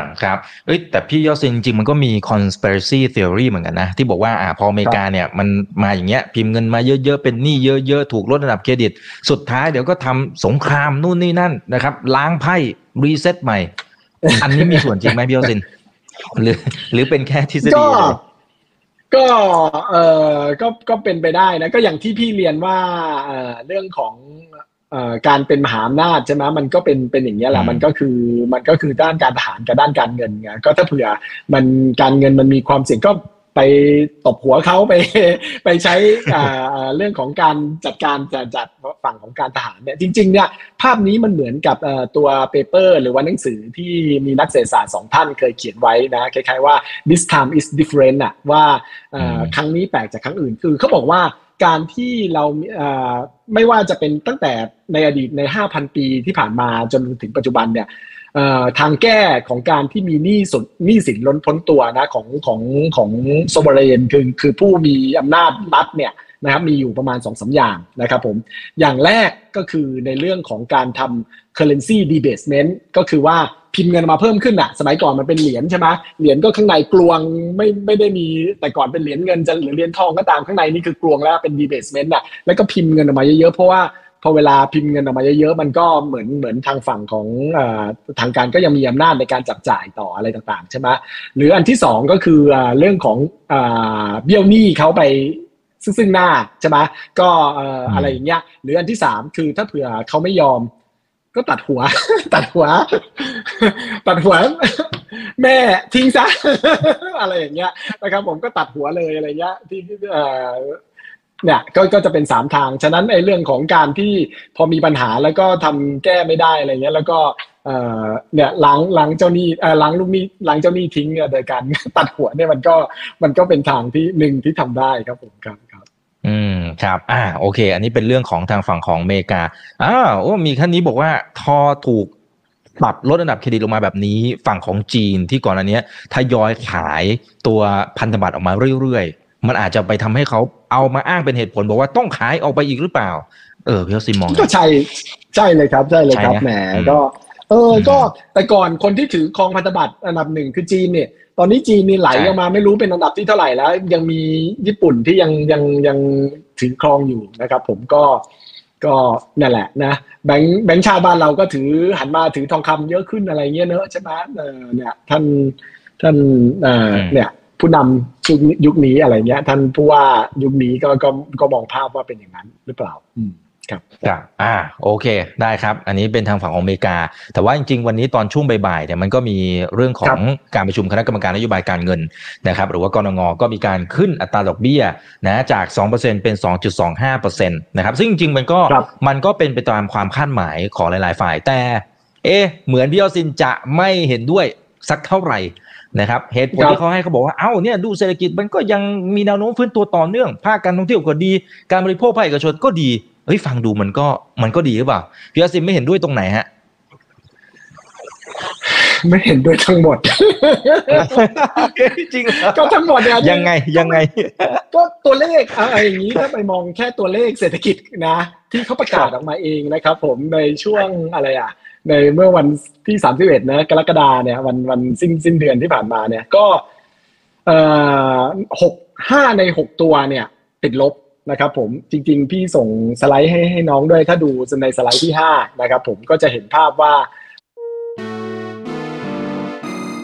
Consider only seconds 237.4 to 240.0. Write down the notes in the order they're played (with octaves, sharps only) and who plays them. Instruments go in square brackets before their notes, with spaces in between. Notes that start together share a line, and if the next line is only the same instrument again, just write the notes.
[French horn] A#4
[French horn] A2 [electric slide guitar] A3 [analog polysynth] F#4
[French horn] D#3 [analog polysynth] B3 F4 A4
[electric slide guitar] D3 G3 A#3 [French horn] D4
[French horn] F#3 [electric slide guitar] A#3 D4 E4 [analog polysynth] D#6 C7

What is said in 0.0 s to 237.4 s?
ครับเอ้ยแต่พี่ยอดซินจริงๆมันก็มี conspiracy theory เหมือนกันนะ ที่บอกว่าอ่าพออเมริกาเนี่ยมัน มาอย่างเงี้ยพิมพ์เงินมาเยอะๆ เป็นหนี้เยอะๆ ถูกลดระดับเครดิตสุดท้ายเดี๋ยวก็ทำสงครามนู่นนี่นั่นนะครับ ล้างไพ่รีเซ็ตใหม่อันนี้มีส่วนจริงไหมพี่ยอดซินหรือหรือเป็นแค่ทฤษฎีก็ก็เออก็ก็เป็นไปได้นะ ก็อย่างที่พี่เรียนว่าเอ่อเรื่องของเอ่อการเป็นมหาอำนาจใช่ไหมมันก็เป็นเป็นอย่างนี้ยแหละมันก็คือมันก็คือด้านการทหารกับด้านการเงินไงก็ถ้าเผื่อมันการเงินมันมีความเสี่ยงก็ไปตบหัวเขาไปไปใช้อ่าเรื่องของการจัดการจัดจัดฝั่งของการทหารเนี่ยจริงๆเนี่ยภาพนี้มันเหมือนกับเอ่อตัวเปเปอร์หรือว่าหนังสือที่มีนักเศรษฐศาสตร์สองท่านเคยเขียนไว้นะคล้ายๆว่า this time is different อะว่า เอ่ออืมครั้งนี้แปลกจากครั้งอื่นคือเขาบอกว่าการที่เราไม่ว่าจะเป็นตั้งแต่ ในอดีตใน 5,000 ปีที่ผ่านมาจนถึงปัจจุบันเนี่ย ทางแก้ของการที่มีหนี้สุดหนี้สินล้นพ้นตัวนะของของของโซเบเรนคือคือผู้มีอำนาจรัฐเนี่ย นะครับมีอยู่ประมาณ2อสอย่างนะครับผม อย่างแรกก็คือในเรื่องของการทำ currency debasement ก็คือว่า พิมพ์เงินมาเพิ่มขึ้นอะสมัยก่อนมันเป็นเหรียญใช่ไหมเหรียญก็ข้างในกลวงไม่ไม่ได้มี แต่ก่อนเป็นเหรียญเงินจะหรือเหรียญทองก็ตามข้างในนี่คือกลวงแล้วเป็น debasement อะแล้วก็พิมพ์เงินออกมาเยอะๆเพราะว่า พอเวลาพิมพ์เงินออกมาเยอะๆมันก็เหมือนเหมือนทางฝั่งของอทางการก็ยังมีอำนาจในการจับจ่ายต่ออะไรต่างๆใช่ไหมหรืออันที่สองก็คืออเรื่องของอเบี้ยวหนี้เขาไปซึ่งหน้าใช่ไหมก็เอ่ออืมอะไรอย่างเงี้ยหรืออันที่สามคือถ้าเผื่อเขาไม่ยอมก็ตัดหัวตัดหัวตัดหัวแม่ทิ้งซะอะไรอย่างเงี้ยนะครับ ผมก็ตัดหัวเลยอะไรเงี้ยที่เอ่อเนี่ยก็ก็จะเป็นสามทาง ฉะนั้นไอ้เรื่องของการที่พอมีปัญหาแล้วก็ทำแก้ไม่ได้อะไรเงี้ย แล้วก็เอ่อเนี่ยล้างล้างเจ้าหนี้เอ่อล้างลูกหนี้ล้างเจ้าหนี้ทิ้งเนี่ยโดยการตัดหัวเนี่ยมันก็มันก็เป็นทางที่หนึ่งที่ทำได้ครับผมครับอืมครับอ่าโอเค อันนี้เป็นเรื่องของทางฝั่งของอเมริกาอ้าวโอ้มีท่านนี้บอกว่าทอถูกปรับลดระดับเครดิตลงมาแบบนี้ฝั่งของจีนที่ก่อนอันเนี้ยทยอยขายตัวพันธบัตรออกมาเรื่อยๆ มันอาจจะไปทำให้เขาเอามาอ้างเป็นเหตุผลบอกว่าต้องขายออกไปอีกหรือเปล่าเออพี่ยอดซิมองก็ใช่ใช่เลยครับใช่เลยครับแหมก็เออก็แต่ก่อนคนที่ถือครองพันธบัตรอันดับหนึ่งคือจีนเนี่ย ตอนนี้จีนนี่ไหลใช่ออกมาไม่รู้เป็นอันดับที่เท่าไหร่แล้ว ยังมีญี่ปุ่นที่ยังยังยังถือครองอยู่นะครับ ผมก็ก็นั่นแหละนะแบงค์แบงค์ชาติบ้านเราก็ถือหันมาถือทองคำเยอะขึ้นอะไรเงี้ยเนอะใช่ไหมเออเนี่ย ท่านท่านเอ่อเนี่ยผู้นำยุคยุคนี้อะไรเงี้ย ท่านผู้ว่ายุคนี้ก็ก็ก็มองภาพว่าเป็นอย่างนั้นหรือเปล่า อืมครับครับอ่าโอเคได้ครับ อันนี้เป็นทางฝั่งของอเมริกาแต่ว่าจริงๆ วันนี้ตอนช่วงบ่ายๆเนี่ยมันก็มีเรื่องของการประชุมคณะกรรมการนโยบายการเงินนะครับหรือว่ากรงงก็มีการขึ้นอัตราดอกเบี้ย นะจาก 2%เป็น 2.25%นะครับซึ่งจริงๆ มันก็ครับมันก็เป็นไปตามความคาดหมายของหลายๆ ฝ่าย แต่ เอ๊ะเหมือนพี่ยอดซินจะไม่เห็นด้วยสักเท่าไหร่นะครับเหตุผลครับที่เขาให้เขาบอกว่าเอ้าเนี่ยดูเศรษฐกิจมันก็ยังมีแนวโน้มฟื้นตัวต่อเนื่องภาคการท่องเที่ยวก็ดีการบริโภคภาคเอกชนก็ดีเฮ้ยฟังดูมันก็มันก็ดีหรือเปล่าพี่ยอดซินไม่เห็นด้วยตรงไหนฮะไม่เห็นด้วยทั้งหมดจริงเหรอก็ทั้งหมดเนี่ยยังไงยังไงก็ตัวเลขอะไรอย่างนี้ถ้าไปมองแค่ตัวเลขเศรษฐกิจนะที่เขาประกาศออกมาเองนะครับ ผมในช่วงอะไรอะในเมื่อวันที่สามสิบเอ็ดนะกรกฎาเนี่ย วันวันสิ้นสิ้นเดือนที่ผ่านมาเนี่ยก็เอ่อหกห้าในหกตัวเนี่ยติดลบนะครับผมจริง ๆ พี่ส่งสไลด์ให้ให้น้องด้วย ถ้าดูในสไลด์ที่ห้านะครับผมก็จะเห็นภาพว่า